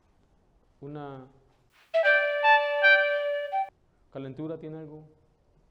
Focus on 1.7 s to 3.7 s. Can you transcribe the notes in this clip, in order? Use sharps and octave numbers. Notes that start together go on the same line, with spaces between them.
E5
D5 G5
A5
G5
G5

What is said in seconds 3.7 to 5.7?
¿Calentura tiene algo?